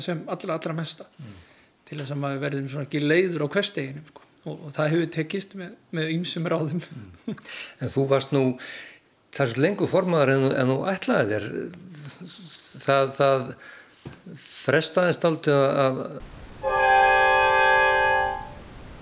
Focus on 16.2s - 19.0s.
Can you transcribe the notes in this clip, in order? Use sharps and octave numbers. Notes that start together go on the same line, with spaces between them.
G4 A4 C5 D5 G5 G#5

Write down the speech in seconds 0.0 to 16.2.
sem allra allra mesta mm. til þess að maður verðum svona ekki leiður á hversteginum sko. Og, og það hefur tekist með, með ýmsum ráðum mm. En þú varst nú það er svo lengur formaður en, en þú ætlaði þér það, það frestaðist aldrei að